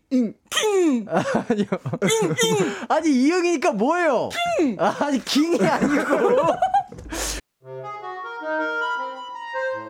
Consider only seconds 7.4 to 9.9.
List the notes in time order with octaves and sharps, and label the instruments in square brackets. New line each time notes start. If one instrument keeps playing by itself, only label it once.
[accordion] C3
G#4
F#4
A#4
D#4
A#4
B5
C4
B5
A#5
C5
A2